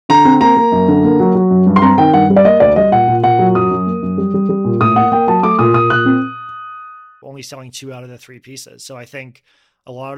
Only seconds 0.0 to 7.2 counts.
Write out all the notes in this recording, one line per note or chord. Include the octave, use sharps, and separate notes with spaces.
D3 A#5
C4
A#3 A#5
A#3
F#2
D3
A#3
F#3
F#3
F#2
G2
C6
C4 A#5
D#3 G5
G2 F#5
G3
D5
A#3 D#5
D2 D5
G3 D#5
A#2 F#5
A#2
A#2 F#5
F#3
F#2 D#6
F#2
A#3
F#2
G3
G3
G3
A#2
A2 D#6
A#3 F#5
A#3 G5
F#3 A5
A3 D6
A#2 D#6
A#2 D#6
A#2 F#6
C4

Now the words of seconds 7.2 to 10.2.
only selling two out of the three pieces. So I think a lot